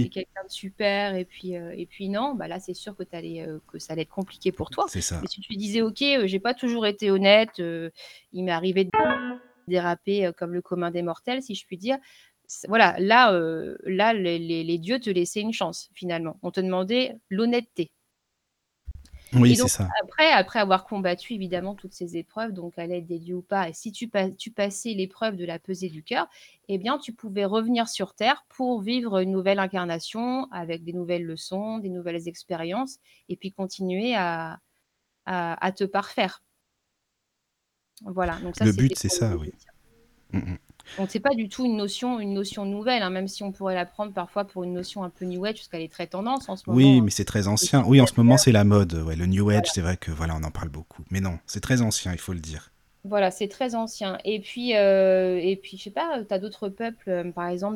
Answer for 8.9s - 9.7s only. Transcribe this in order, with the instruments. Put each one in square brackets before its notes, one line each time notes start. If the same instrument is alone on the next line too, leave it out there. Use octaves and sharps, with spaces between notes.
[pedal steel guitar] A4
D#4
B3
C#5
B3